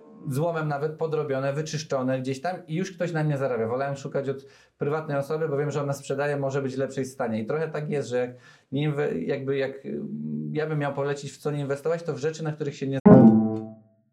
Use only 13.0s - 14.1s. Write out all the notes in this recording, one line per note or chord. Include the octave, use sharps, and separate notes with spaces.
G#3
C3
A#2
A2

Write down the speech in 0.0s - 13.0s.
złomem nawet podrobione, wyczyszczone gdzieś tam i już ktoś na mnie zarabia. Wolałem szukać od prywatnej osoby, bo wiem, że ona sprzedaje, może być w lepszej stanie. I trochę tak jest, że jak, nie, jakby jak ja bym miał polecić w co nie inwestować, to w rzeczy, na których się nie